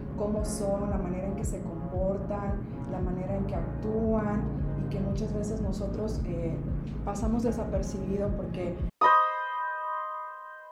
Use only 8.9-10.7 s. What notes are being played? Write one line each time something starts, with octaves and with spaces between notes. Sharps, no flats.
C5 D#5 B5 D#6